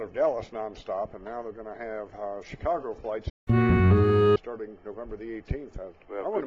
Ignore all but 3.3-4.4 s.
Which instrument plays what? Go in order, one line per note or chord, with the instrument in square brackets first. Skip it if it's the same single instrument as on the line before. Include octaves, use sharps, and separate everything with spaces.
[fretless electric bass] A#2 [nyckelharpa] F#4
[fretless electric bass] F2
F#2
[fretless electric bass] G#2 [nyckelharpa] G#4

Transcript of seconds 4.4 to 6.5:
starting November the 18th. I, Well, I want